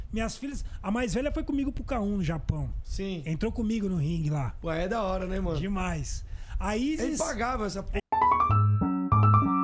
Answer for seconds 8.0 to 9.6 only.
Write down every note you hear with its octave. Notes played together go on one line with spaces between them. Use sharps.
A5
B5
C#6
D6
G#2 E6
F#3 C#4
G#2 D6
E6
D6
F#3 C#4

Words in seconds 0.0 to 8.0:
Minhas filhas, a mais velha foi comigo pro K1 no Japão. Sim. Entrou comigo no ringue lá. Pô, é da hora, né, mano? Demais. A É Isis, impagável essa porra.